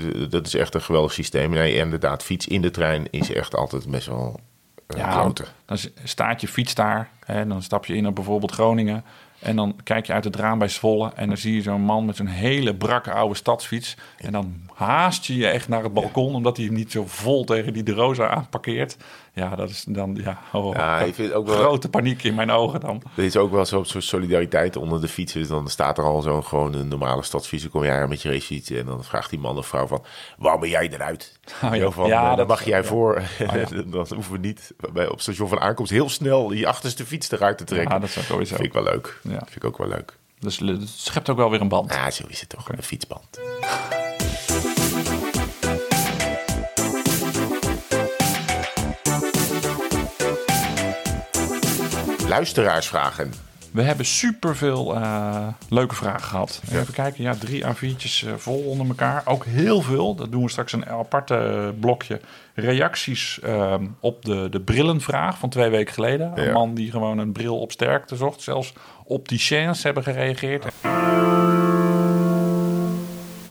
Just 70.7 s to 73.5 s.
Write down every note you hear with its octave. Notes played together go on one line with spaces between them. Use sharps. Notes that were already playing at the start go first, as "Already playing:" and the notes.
F3 A3 E4 F4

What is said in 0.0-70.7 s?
dat is echt een geweldig systeem. Nee, inderdaad, fiets in de trein is echt altijd best wel uh, Ja, kloten. dan staat je fiets daar. Hè, dan stap je in op bijvoorbeeld Groningen. En dan kijk je uit het raam bij Zwolle. En dan zie je zo'n man met zo'n hele brakke oude stadsfiets. En dan haast je je echt naar het balkon. Omdat hij hem niet zo vol tegen die De Rosa aanparkeert. Ja, dat is dan ja, oh, Ja, ik vind ook wel- grote paniek in mijn ogen dan. Er is ook wel zo'n soort solidariteit onder de fietsers. Dan staat er al zo'n gewoon een normale stadsfiets. Dan kom jij met je racefiets en dan vraagt die man of vrouw van... Waarom ben jij eruit? Oh ja. Van, Ja, eh, dat dan mag jij ja. voor. Oh ja. dan hoeven we niet bij, op station van aankomst heel snel je achterste fiets eruit te trekken. Ja, dat sowieso. vind ik wel leuk. Ja. Vind ik ook wel leuk. Dus het schept ook wel weer een band. Ja, zo is het toch. Een fietsband. Luisteraarsvragen. We hebben superveel eh leuke vragen gehad. Even kijken, ja, drie A4'tjes eh, vol onder elkaar. Ook heel veel. Dat doen we straks een aparte eh, blokje reacties ehm, op de, de brillenvraag van twee weken geleden. Een man die gewoon een bril op sterkte zocht. Zelfs opticiens hebben gereageerd Oh.